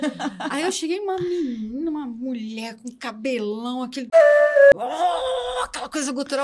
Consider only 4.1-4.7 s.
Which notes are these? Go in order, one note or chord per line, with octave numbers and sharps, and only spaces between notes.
E5
D5
C#5